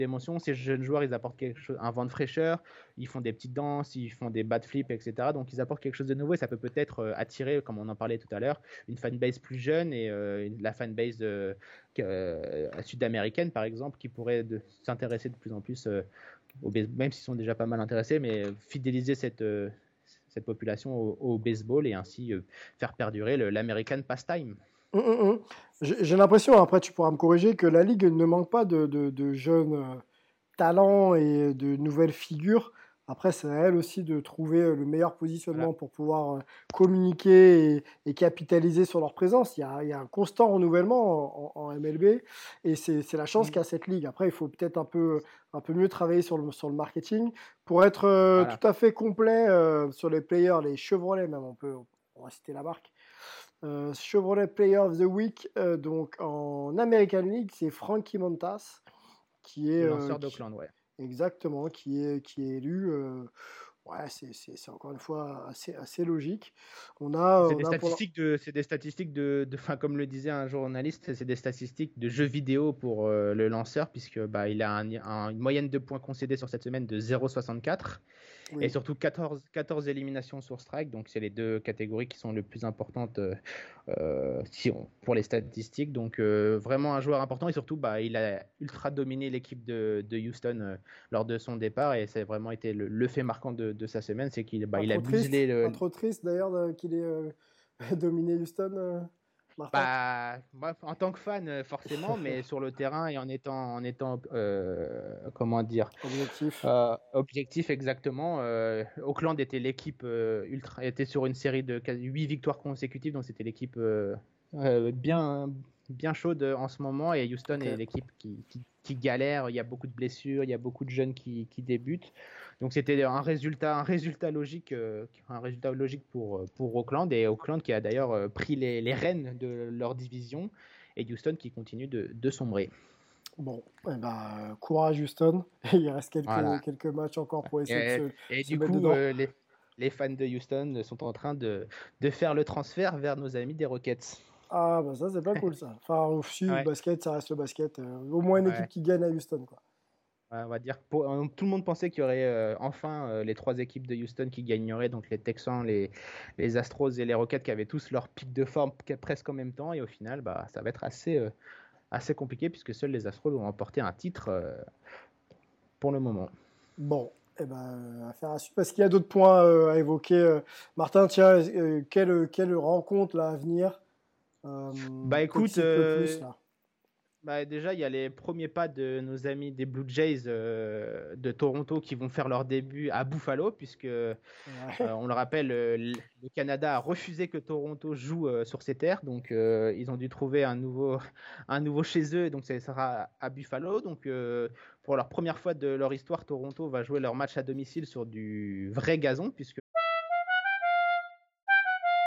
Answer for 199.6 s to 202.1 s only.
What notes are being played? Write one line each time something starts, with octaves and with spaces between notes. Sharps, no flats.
E5
F5
F#5
G5
F5
G5
F#5
F5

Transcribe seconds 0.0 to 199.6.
d'émotion. Ces jeunes joueurs ils apportent quelque chose, un vent de fraîcheur, ils font des petites danses, ils font des bat flips etc. Donc ils apportent quelque chose de nouveau et ça peut peut-être euh, attirer comme on en parlait tout à l'heure une fanbase plus jeune et euh, la fanbase sud-américaine par exemple qui pourrait s'intéresser de plus en plus au baseball, même s'ils sont déjà pas mal intéressés, mais fidéliser cette cette population au, baseball et ainsi euh, faire perdurer l'American pastime. Mm, mm, mm. J'ai l'impression, après tu pourras me corriger, que la Ligue ne manque pas de jeunes euh, talents et de nouvelles figures Après, c'est à elle aussi de trouver euh, le meilleur positionnement pour pouvoir euh, communiquer et, capitaliser sur leur présence. Il y a, il y a un constant renouvellement en, MLB et c'est la chance mm. qu'a cette ligue. Après, il faut peut-être un peu, un peu mieux travailler sur le, sur le marketing pour être euh, tout à fait complet sur les players, les Chevrolet même, on peut, on va citer la marque. Chevrolet Player of the Week, donc en American League, c'est Frankie Montas qui est. Le lanceur d'Oakland, ouais. Exactement, qui est, qui est élu. Ouais, c'est encore une fois assez, assez logique. On a. C'est des, statistiques de, c'est des statistiques de, de fin, comme le disait un journaliste, c'est des statistiques de jeux vidéo pour euh, le lanceur, puisque bah, il a une moyenne de points concédés sur cette semaine de 0,64 et surtout 14, 14 éliminations sur strike. Donc, c'est les deux catégories qui sont les plus importantes euh, euh, si on, pour les statistiques. Donc, euh, vraiment un joueur important et surtout, bah, il a ultra dominé l'équipe de, de, Houston lors de son départ et c'est vraiment été le, fait marquant de, de, sa semaine. C'est qu'il bah, il a muselé le. Pas trop triste d'ailleurs qu'il ait dominé Houston. Bah, en tant que fan, euh, forcément, mais sur le terrain et en étant, en étant euh, comment dire, objectif. Euh, objectif exactement. Auckland était l'équipe ultra, était sur une série de 8 victoires consécutives, donc c'était l'équipe bien, bien chaude en ce moment et Houston est l'équipe qui, qui, galère. Il y a beaucoup de blessures, il y a beaucoup de jeunes qui, qui débutent. Donc c'était un résultat, un résultat logique, euh, un résultat logique pour, pour Auckland et Auckland qui a d'ailleurs euh, pris les, les, rênes de leur division et Houston qui continue de, de sombrer. Bon, eh ben, courage Houston. Il reste quelques, quelques matchs encore pour essayer de se, Et du coup, euh, les, les, fans de Houston sont en train de, de faire le transfert vers nos amis des Rockets. Ah, bah ça, c'est pas cool ça. Enfin, aussi, le basket, ça reste le basket. Euh, au moins une équipe qui gagne à Houston, quoi. on va dire euh, tout le monde pensait qu'il y aurait euh, enfin les trois équipes de Houston qui gagneraient, donc les Texans, les, les Astros et les Rockets qui avaient tous leur pic de forme presque en même temps. Et au final, bah, ça va être assez, assez compliqué puisque seuls les Astros vont remporter un titre pour le moment. Bon, eh ben, affaire à suivre. Parce qu'il y a d'autres points à évoquer. Martin, tiens, quelle, quelle rencontre là, à venir? euh, bah écoute, euh, bah, déjà il y a les premiers pas de nos amis des Blue Jays euh, de Toronto qui vont faire leur début à Buffalo puisque on le rappelle, le Canada a refusé que Toronto joue sur ses terres, donc ils ont dû trouver un nouveau, un nouveau chez eux, donc ça sera à Buffalo. Donc pour leur première fois de leur histoire, Toronto va jouer leur match à domicile sur du vrai gazon puisque